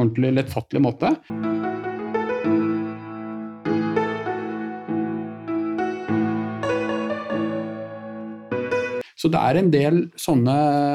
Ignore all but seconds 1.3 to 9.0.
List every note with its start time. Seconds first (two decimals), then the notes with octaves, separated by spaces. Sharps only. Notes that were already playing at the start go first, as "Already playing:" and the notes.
Already playing: A2 E3
1.43 E4
1.63 F#4
1.84 F#4
1.99 G#4
2.14 A4
2.29 B4
2.44 A2 E3 E4
3.65 A2 E3 G#4
3.96 A4
4.26 F#4
4.88 A2 E3
5.48 E4
5.78 F#4
6.08 A2 E3
6.63 C#5
6.69 B4
6.89 C#5
7.10 D5
7.30 A2 E3 C#5
8.51 B2 B4
8.71 B4